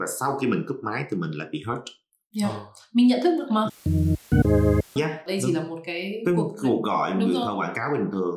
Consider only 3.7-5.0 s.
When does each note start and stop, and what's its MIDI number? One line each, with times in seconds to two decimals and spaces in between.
3.86 4.15 41
3.86 4.15 51
4.32 4.42 38
4.32 4.42 44
4.32 4.42 47
4.32 4.42 50
4.32 4.42 58
4.32 4.42 78
4.44 4.80 39
4.44 4.80 44
4.44 4.80 63
4.44 4.80 68
4.44 4.80 72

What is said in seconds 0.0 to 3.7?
Và sau khi mình cúp máy thì mình lại bị hurt. Yeah. Ờ. mình nhận thức được mà.